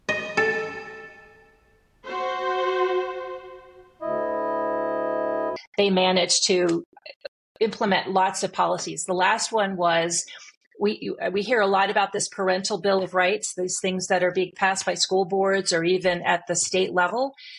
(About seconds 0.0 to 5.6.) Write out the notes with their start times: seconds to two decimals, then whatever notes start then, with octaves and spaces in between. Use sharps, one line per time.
0.09 D#5
0.37 A4
2.06 F#4 C5
4.02 D2 E4 D#5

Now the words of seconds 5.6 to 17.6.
they managed to implement lots of policies. The last one was we we hear a lot about this parental bill of rights, these things that are being passed by school boards or even at the state level,